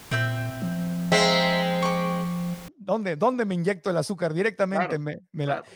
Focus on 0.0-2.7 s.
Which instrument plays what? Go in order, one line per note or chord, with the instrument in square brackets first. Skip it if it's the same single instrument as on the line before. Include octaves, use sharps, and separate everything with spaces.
[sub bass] A#2 [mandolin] C4 E5 G6
[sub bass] F3
[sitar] G#3 C4 [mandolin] E5 F5 A#5
[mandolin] C#6 D6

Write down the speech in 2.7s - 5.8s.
¿Dónde, ¿Dónde me inyecto el azúcar? Directamente me, la...